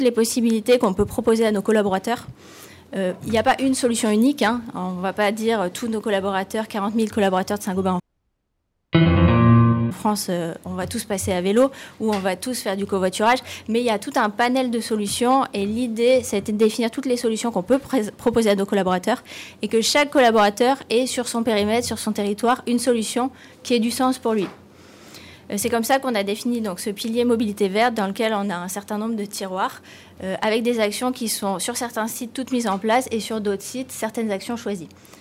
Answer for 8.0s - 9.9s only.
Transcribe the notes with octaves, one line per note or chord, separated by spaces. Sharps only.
E3
F2
F2
A#2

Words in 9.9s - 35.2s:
France, euh, on va tous passer à vélo ou on va tous faire du covoiturage. Mais il y a tout un panel de solutions et l'idée, c'était de définir toutes les solutions qu'on peut proposer à nos collaborateurs et que chaque collaborateur ait sur son périmètre, sur son territoire, une solution qui ait du sens pour lui. Euh, c'est comme ça qu'on a défini donc ce pilier mobilité verte dans lequel on a un certain nombre de tiroirs euh, avec des actions qui sont sur certains sites toutes mises en place et sur d'autres sites certaines actions choisies.